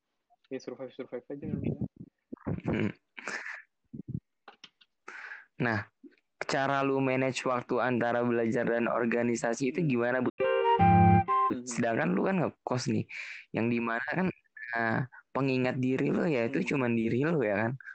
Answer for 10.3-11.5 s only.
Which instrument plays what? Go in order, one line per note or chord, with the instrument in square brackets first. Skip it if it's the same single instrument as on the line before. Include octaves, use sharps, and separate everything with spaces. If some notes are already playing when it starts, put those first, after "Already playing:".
[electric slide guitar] G4 A#4 [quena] C5
[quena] A#5
[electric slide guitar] F2 G#2 F3 [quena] G5
[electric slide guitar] G4 [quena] C6